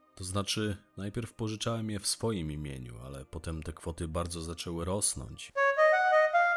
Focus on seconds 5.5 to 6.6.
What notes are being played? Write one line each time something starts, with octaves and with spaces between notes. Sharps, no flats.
C#5
D#5
F#5
D#5
F5